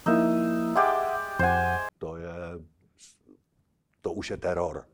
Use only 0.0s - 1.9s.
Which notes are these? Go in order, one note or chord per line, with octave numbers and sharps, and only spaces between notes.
F3 A#3 D#4 E4 E5
G#3 G4 D5 E5 F#5
F2 C5 F#5 G#5